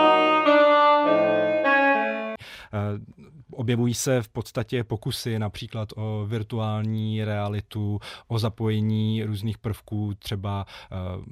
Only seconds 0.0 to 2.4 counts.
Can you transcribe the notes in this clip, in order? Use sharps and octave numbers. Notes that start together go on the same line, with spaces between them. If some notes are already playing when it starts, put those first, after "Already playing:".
Already playing: A#2 F#3 D#4
D4
A2 F3 D#4
C#4
A3